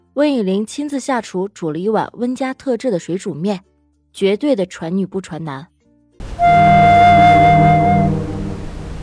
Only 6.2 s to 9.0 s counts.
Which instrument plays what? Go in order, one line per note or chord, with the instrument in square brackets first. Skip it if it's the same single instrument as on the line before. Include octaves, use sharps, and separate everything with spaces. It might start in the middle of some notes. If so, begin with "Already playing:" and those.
[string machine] G2 D#3 [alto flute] F5